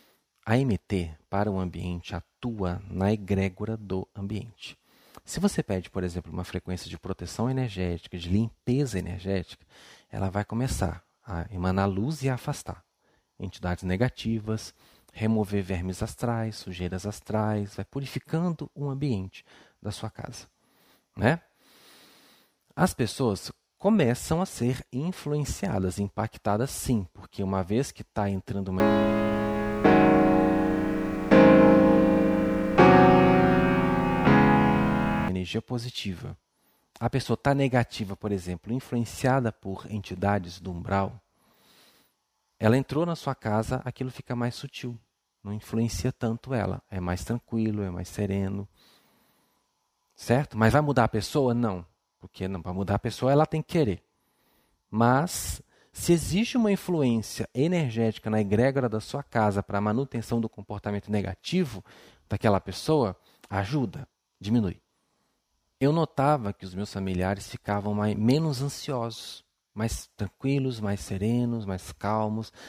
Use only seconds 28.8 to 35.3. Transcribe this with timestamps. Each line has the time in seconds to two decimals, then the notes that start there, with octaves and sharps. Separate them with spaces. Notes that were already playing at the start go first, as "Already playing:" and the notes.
Already playing: A2 G#3 C#4 G#4
29.84 F#2 D#3 G#3 C#4 F#4
31.31 F#2 D#3 G#3 C4
32.78 E2 C3 F#3 C#4 F#4
34.25 E2 C#3 G#3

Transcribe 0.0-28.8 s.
A MT para o ambiente atua na egrégora do ambiente. Se você pede, por exemplo, uma frequência de proteção energética, de limpeza energética, ela vai começar a emanar luz e a afastar entidades negativas, remover vermes astrais, sujeiras astrais, vai purificando o ambiente da sua casa, né? As pessoas começam a ser influenciadas, impactadas sim, porque uma vez que está entrando uma